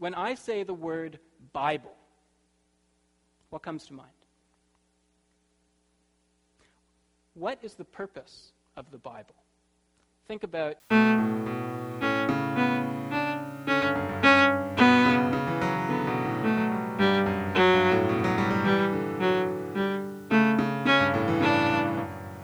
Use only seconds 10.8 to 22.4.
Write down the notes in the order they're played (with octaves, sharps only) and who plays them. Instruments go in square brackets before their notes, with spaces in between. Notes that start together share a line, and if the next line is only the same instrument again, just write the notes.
[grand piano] B2 [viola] A3
[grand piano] A2
B2
[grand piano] A2 [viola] C#4
[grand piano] C#3
[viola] B3
D4
[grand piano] D3 [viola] C#4
[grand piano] G2
F#2
G2
[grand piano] G2 [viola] C#4
[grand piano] B2 [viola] B3
[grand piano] C#3
C#3
E3
F#3
E3
[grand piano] D3 [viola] B3
[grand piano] B2
A2
[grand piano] B2 [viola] A3
[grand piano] F#3
G3
[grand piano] G2 [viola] G3
[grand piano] F#2
[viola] F#3
[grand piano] G2
A2
B2
F#3
G3
G3
[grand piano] E3 [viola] G3
[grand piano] D3
[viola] F#3
G3
[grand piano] C#3 [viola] A3
[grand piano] C#3
[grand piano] C#3 [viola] C#4
[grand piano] G2
A2
E3
[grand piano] C#3 [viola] D4
[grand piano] G2
F#2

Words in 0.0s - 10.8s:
when I say the word Bible, what comes to mind? what is the purpose of the Bible? Think about